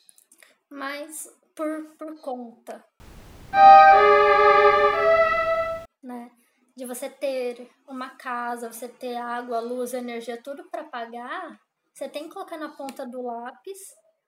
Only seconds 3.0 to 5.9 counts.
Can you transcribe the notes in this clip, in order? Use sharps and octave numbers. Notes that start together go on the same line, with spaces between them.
D#5 G5
G#4 D5
E5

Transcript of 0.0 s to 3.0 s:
Mas por, por conta,